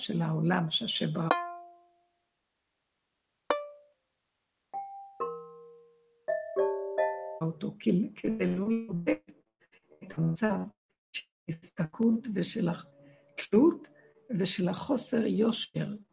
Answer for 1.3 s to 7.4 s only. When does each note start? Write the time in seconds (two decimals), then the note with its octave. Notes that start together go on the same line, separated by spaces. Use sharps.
1.31 F4
3.50 D5
4.74 G5
5.20 A#4 C6
6.28 D#5 E5
6.56 G4 C#5 D5 A5
6.97 B4 C5 D#5 F5 A5